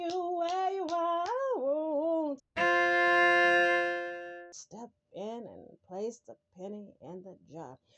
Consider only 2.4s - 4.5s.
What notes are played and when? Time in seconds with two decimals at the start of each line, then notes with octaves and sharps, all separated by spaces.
2.57 F4 C5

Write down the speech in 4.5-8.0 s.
step in and place the penny in the jar.